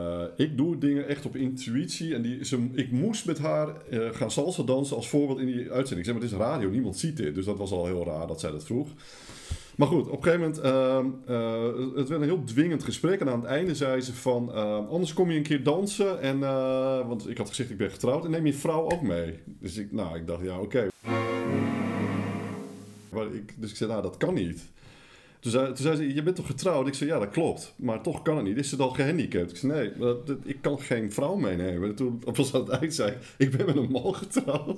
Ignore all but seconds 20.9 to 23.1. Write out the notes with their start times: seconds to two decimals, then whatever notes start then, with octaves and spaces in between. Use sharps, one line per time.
21.05 A2 C4 F4 A#4 C#5
21.45 G#2 C#3 E3 G3 A#3 C4